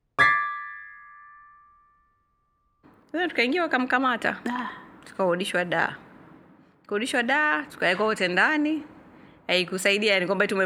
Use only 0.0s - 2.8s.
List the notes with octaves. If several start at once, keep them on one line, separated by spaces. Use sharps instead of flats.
D6 G#6 A6 B6 C7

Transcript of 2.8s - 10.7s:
Tukaingia wakamkamata. Tukarudishwa daa kurudishwa daa tukawekwa wote ndani. Haikusaidia yani kwamba